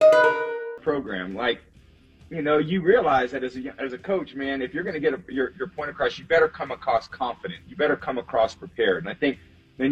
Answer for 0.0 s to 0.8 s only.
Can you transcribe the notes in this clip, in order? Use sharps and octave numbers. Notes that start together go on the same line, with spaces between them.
D#5
B4
A#4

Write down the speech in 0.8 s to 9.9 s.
program, like, you know, you realize that as a, as a coach, man, if you're going to get a, your, your point across, you better come across confident. You better come across prepared. And I think then